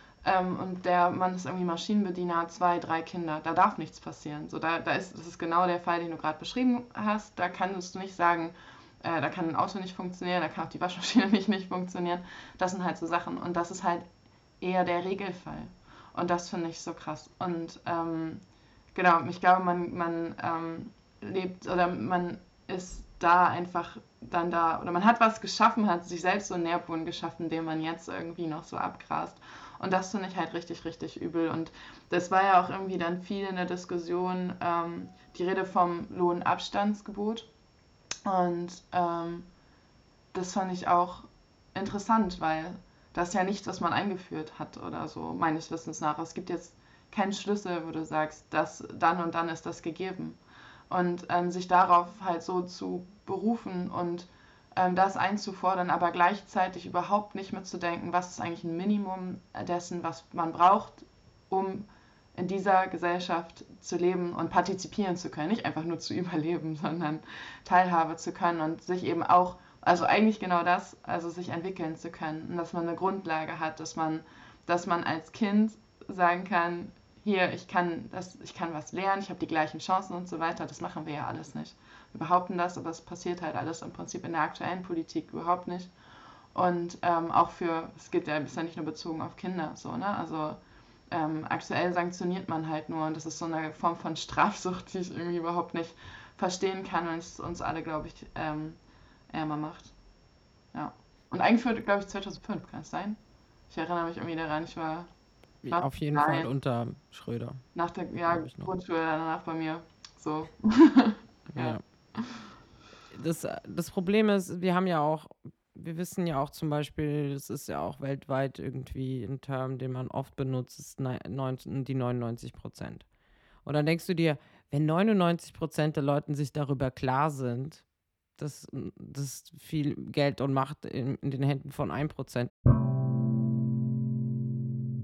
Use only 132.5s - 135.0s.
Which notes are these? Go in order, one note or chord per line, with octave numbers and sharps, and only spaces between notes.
A2 C3 G3 A3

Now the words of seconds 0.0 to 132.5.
ähm, und der Mann ist irgendwie Maschinenbediener, zwei, drei Kinder, da darf nichts passieren. So, da, da ist, das ist genau der Fall, den du gerade beschrieben hast. Da kannst du nicht sagen, äh, da kann ein Auto nicht funktionieren, da kann auch die Waschmaschine nicht, nicht funktionieren. Das sind halt so Sachen. Und das ist halt eher der Regelfall. Und das finde ich so krass. Und ähm, genau, ich glaube, man, man ähm, lebt oder man ist da einfach dann da, oder man hat was geschaffen, hat sich selbst so einen Nährboden geschaffen, den man jetzt irgendwie noch so abgrast. Und das finde ich halt richtig, richtig übel. Und das war ja auch irgendwie dann viel in der Diskussion ähm, die Rede vom Lohnabstandsgebot. Und ähm, das fand ich auch interessant, weil das ja nichts, was man eingeführt hat oder so, meines Wissens nach. Es gibt jetzt keinen Schlüssel, wo du sagst, dass dann und dann ist das gegeben. Und ähm, sich darauf halt so zu berufen und das einzufordern, aber gleichzeitig überhaupt nicht mitzudenken, was ist eigentlich ein Minimum dessen, was man braucht, um in dieser Gesellschaft zu leben und partizipieren zu können. Nicht einfach nur zu überleben, sondern Teilhabe zu können und sich eben auch, also eigentlich genau das, also sich entwickeln zu können und dass man eine Grundlage hat, dass man, dass man als Kind sagen kann, hier, ich kann, das, ich kann was lernen, ich habe die gleichen Chancen und so weiter. Das machen wir ja alles nicht. Wir behaupten das, aber es passiert halt alles im Prinzip in der aktuellen Politik überhaupt nicht. Und ähm, auch für, es geht ja, ja nicht nur bezogen auf Kinder, so, ne? Also ähm, aktuell sanktioniert man halt nur und das ist so eine Form von Strafsucht, die ich irgendwie überhaupt nicht verstehen kann und es uns alle, glaube ich, ähm, ärmer macht. Ja. Und eingeführt, glaube ich, 2005, kann es sein? Ich erinnere mich irgendwie daran, ich war nach, Auf jeden nein. Fall unter Schröder. Nach der ja, Grundschule danach bei mir. So. ja. ja. Das, das Problem ist, wir haben ja auch, wir wissen ja auch zum Beispiel, das ist ja auch weltweit irgendwie ein Term, den man oft benutzt, ist die 99 Prozent. Und dann denkst du dir, wenn 99 Prozent der Leute sich darüber klar sind, dass das viel Geld und Macht in, in den Händen von 1%.